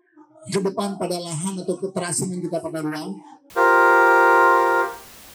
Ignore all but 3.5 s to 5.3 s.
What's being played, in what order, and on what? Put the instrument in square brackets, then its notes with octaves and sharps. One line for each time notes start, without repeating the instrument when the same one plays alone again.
[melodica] F4 G4 A#4 C5